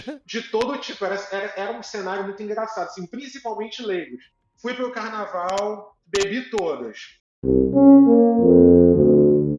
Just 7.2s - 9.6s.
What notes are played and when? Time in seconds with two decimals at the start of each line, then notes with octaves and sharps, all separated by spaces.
7.43 C2
7.74 C#4
8.07 A#3
8.41 F2
8.95 D2